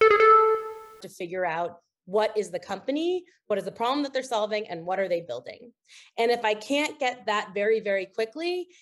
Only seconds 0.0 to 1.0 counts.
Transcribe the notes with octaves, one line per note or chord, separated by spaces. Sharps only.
A4
G#4
A4